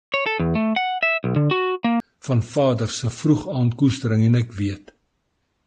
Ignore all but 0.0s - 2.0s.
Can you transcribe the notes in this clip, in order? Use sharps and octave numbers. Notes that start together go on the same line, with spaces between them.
C#5
A4
E2
A3
F#5
E5
B1
D3
F#4
A#3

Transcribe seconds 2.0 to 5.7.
van Vader se vroegaandkoestering en ek weet